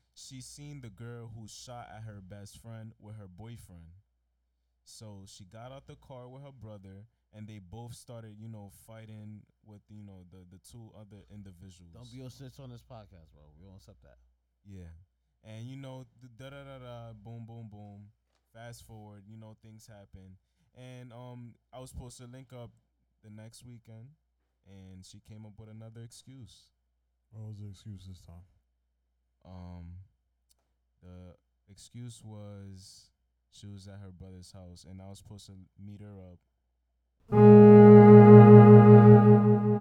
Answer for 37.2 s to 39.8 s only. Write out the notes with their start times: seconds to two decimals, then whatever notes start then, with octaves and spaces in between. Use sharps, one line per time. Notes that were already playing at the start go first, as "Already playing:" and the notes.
37.32 A#2 G#3